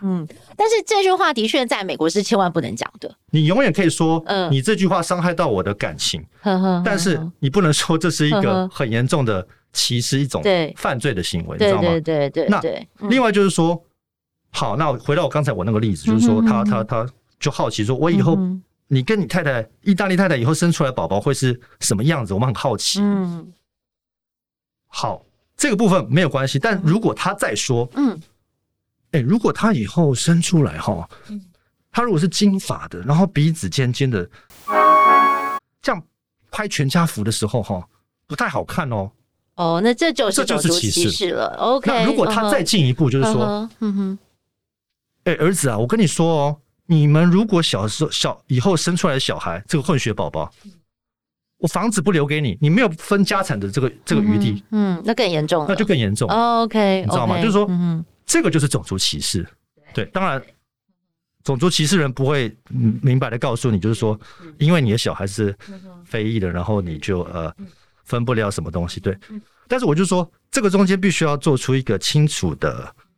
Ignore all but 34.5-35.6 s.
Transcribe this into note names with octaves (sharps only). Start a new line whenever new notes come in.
G#3 C4 D#4 F#4 C#6
A3 C#4 F#4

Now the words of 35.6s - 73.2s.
这样拍全家福的时候哈，不太好看哦。哦，那这就是这就是歧视了。OK，那如果他再进一步，就是说，嗯哼。哎，儿子啊，我跟你说哦，你们如果小时候小以后生出来的小孩，这个混血宝宝，我房子不留给你，你没有分家产的这个这个余地，嗯，那更严重，那就更严重。OK，你知道吗？就是说，这个就是种族歧视。对，当然，种族歧视人不会明白的告诉你，就是说，因为你的小孩是非裔的，然后你就呃分不了什么东西。对，但是我就说，这个中间必须要做出一个清楚的